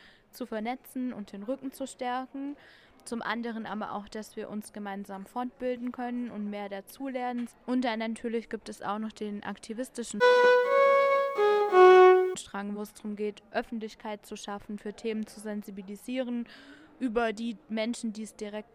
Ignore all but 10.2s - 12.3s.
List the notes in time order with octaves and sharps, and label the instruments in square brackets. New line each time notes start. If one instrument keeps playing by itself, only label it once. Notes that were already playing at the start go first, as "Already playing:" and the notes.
Already playing: [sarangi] B4
C#5
G#4
F#4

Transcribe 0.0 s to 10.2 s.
zu vernetzen und den Rücken zu stärken. Zum anderen aber auch, dass wir uns gemeinsam fortbilden können und mehr dazulernen. Und dann natürlich gibt es auch noch den aktivistischen